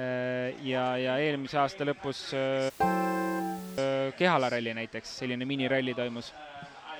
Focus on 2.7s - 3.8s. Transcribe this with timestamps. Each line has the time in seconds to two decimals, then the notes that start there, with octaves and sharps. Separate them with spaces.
2.80 F#3 E4 A4 C5 G5